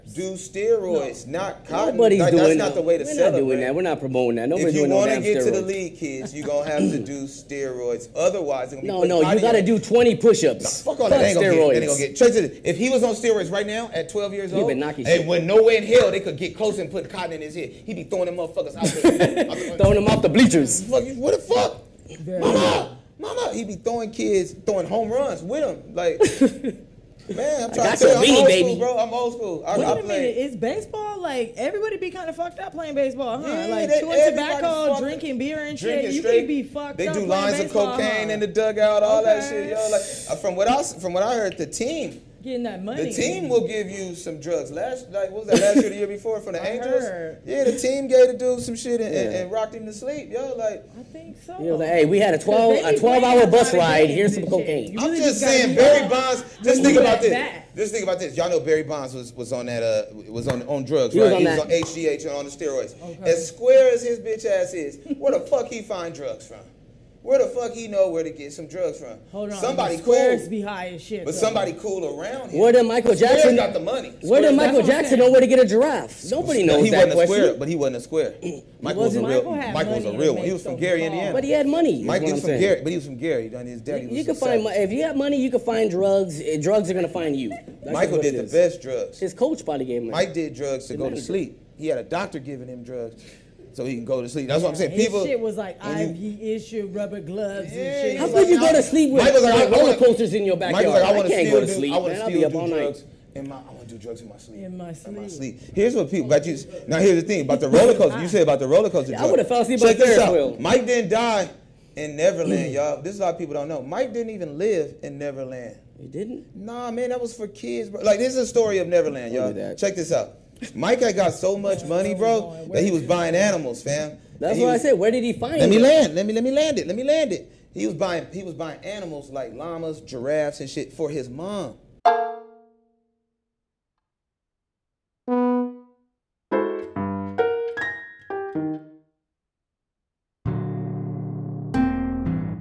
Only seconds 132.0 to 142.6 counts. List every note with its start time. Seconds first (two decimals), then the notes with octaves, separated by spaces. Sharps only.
132.05 A#3 A4 F5
135.28 B3
136.51 G#3 E4 F#4 A4 C5
136.96 G2
137.38 A#4 F#5
137.77 G#6 A#6
138.30 G4
138.55 D#3
140.46 A#2 D3 F#3
141.74 E1 A#3 C4
142.25 A1 G2 E3